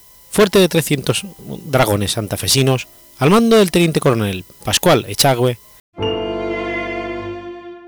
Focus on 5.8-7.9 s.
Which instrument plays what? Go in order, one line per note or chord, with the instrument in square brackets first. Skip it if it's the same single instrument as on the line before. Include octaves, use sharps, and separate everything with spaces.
[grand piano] G1 A4 F7 [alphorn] E4 [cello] F4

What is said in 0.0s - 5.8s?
fuerte de 300 dragones santafesinos, al mando del teniente coronel Pascual Echagüe,